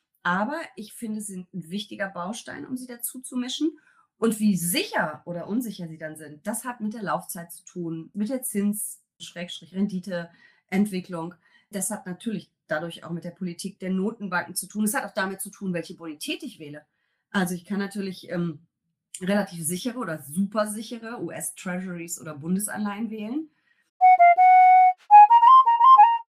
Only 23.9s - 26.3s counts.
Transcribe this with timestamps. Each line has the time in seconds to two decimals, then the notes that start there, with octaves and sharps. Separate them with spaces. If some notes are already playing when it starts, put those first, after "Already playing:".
24.01 F#5
24.19 F5
24.37 F#5
25.11 G#5
25.30 A#5
25.42 A#5
25.48 C6
25.66 A#5
25.80 A#5
25.84 C6
25.97 G#5
26.03 A#5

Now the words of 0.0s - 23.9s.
Aber ich finde, sie sind ein wichtiger Baustein, um sie dazu zu mischen. Und wie sicher oder unsicher sie dann sind, das hat mit der Laufzeit zu tun, mit der Zins, Schrägstrich, Rendite, Entwicklung. Das hat natürlich dadurch auch mit der Politik der Notenbanken zu tun. Es hat auch damit zu tun, welche Bonität ich wähle. Also ich kann natürlich ähm, relativ sichere oder super sichere US-Treasuries oder Bundesanleihen wählen.